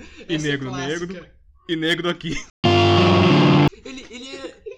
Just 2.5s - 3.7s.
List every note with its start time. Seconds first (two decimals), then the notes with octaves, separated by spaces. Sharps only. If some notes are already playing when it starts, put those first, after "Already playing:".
2.65 G2 F4
2.98 F#3
3.30 D3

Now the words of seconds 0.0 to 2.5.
e é negro, clássica. negro, e negro aqui.